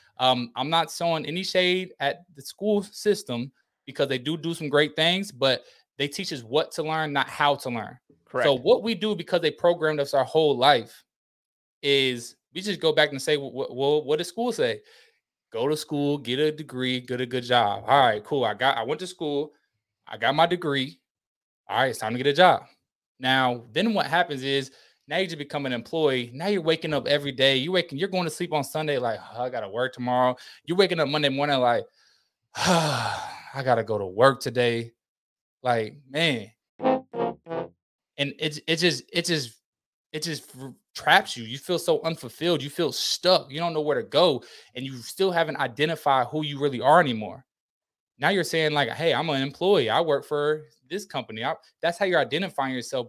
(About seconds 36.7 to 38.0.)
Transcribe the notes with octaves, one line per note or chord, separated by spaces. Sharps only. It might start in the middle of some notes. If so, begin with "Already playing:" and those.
G#2 E3 A3 C4
D2 C#3 F3 A#3
F2 C3 E3